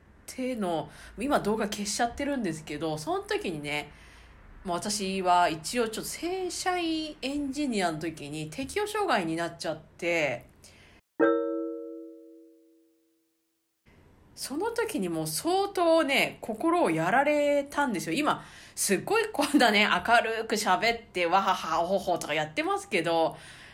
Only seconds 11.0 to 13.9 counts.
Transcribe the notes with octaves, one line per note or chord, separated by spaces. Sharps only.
E4 A#4 C#5 E6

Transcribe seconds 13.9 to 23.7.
その時にもう相当ね、心をやられたんですよ。今、すっごいこんなね、明るく喋って、わはは、ほほとかやってますけど、